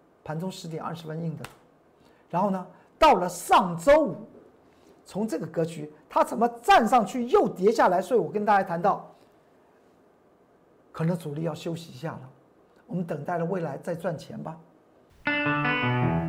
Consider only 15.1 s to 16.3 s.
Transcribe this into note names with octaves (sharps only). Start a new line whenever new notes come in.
D4
D3
B3
B2
E2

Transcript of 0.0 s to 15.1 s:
盘中十点二十分印的。然后呢，到了上周五，从这个格局，它怎么站上去又跌下来？所以我跟大家谈到。可能主力要休息一下了，我们等待着未来再赚钱吧。